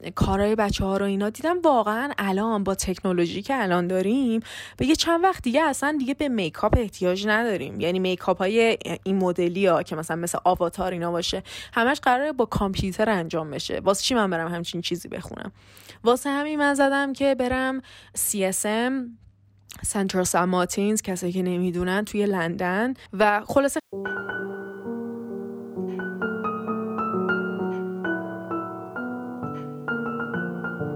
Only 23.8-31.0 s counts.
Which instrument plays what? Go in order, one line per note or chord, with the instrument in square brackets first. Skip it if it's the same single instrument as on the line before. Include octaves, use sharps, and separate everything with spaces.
[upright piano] G3
F#6
F6
F#6
G3
A#3
G3
F#3
F#6
A3 F6
D#6
A3 D#6
E6
F#3
F6
F#3
E4 F#6
E4 E6
B3 F6
D3 E6
A#3 F6
E6
F6
F3 F#6
F6
D3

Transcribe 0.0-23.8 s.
کارهای بچه ها رو اینا دیدم. واقعا الان با تکنولوژی که الان داریم به یه چند وقت دیگه اصلا دیگه به میکاپ احتیاج نداریم. یعنی میکاپ های این مدلی ها که مثلا مثل آواتار اینا باشه همش قراره با کامپیوتر انجام بشه. واسه چی من برم همچین چیزی بخونم؟ واسه همین من زدم که برم CSM سنترال ساماتینز کسایی که نمی‌دونن توی لندن. و خلاصه